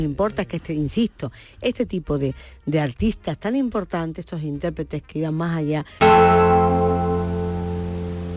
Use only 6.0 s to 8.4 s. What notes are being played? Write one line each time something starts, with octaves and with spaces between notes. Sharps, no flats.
F2 A3 C4